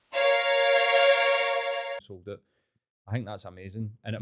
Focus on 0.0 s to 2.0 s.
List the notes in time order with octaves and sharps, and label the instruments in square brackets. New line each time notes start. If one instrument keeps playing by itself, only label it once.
[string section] A#4 C#5 F5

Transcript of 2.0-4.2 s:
sold it. I think that's amazing, and it